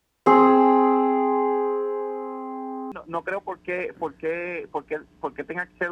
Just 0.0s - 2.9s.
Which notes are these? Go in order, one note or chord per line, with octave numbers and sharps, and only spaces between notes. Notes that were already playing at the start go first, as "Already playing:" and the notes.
C4 G#4